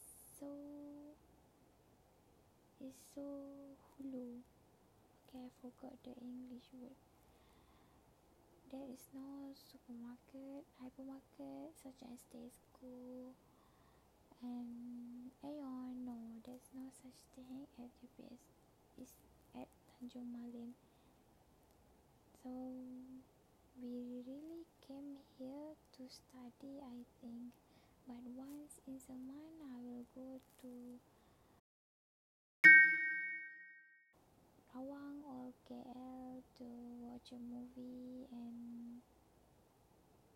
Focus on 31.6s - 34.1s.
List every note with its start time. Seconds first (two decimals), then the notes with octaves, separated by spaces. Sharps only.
32.64 G6 A#6 C#7